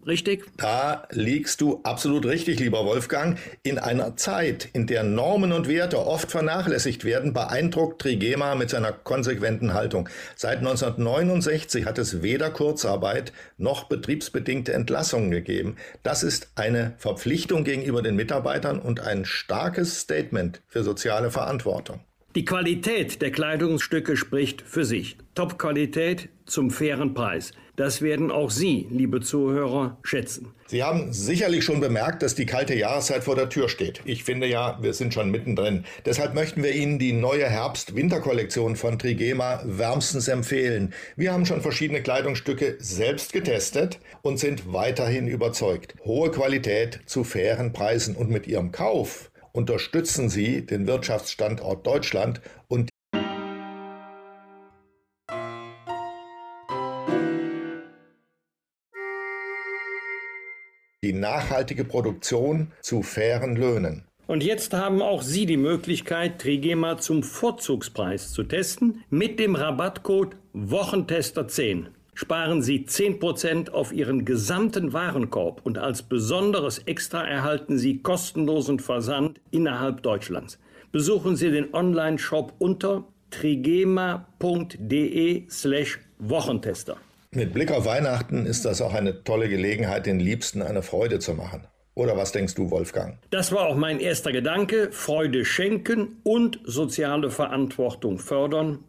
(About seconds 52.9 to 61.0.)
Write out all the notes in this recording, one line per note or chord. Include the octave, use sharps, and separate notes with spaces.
G3 D#4 F7
A#2 E5
F4 A#5
C3 C4 B5
D#3 E3 A#3 D4 F#4
G4 A#4 C7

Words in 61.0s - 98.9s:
die nachhaltige Produktion zu fairen Löhnen. Und jetzt haben auch Sie die Möglichkeit, Trigema zum Vorzugspreis zu testen mit dem Rabattcode Wochentester10. Sparen Sie 10% auf Ihren gesamten Warenkorb und als besonderes Extra erhalten Sie kostenlosen Versand innerhalb Deutschlands. Besuchen Sie den Online-Shop unter trigema.de slash Wochentester. Mit Blick auf Weihnachten ist das auch eine tolle Gelegenheit, den Liebsten eine Freude zu machen. Oder was denkst du, Wolfgang? Das war auch mein erster Gedanke. Freude schenken und soziale Verantwortung fördern.